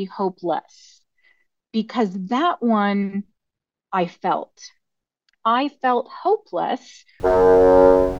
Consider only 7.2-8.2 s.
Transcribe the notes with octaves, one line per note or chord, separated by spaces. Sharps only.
F#2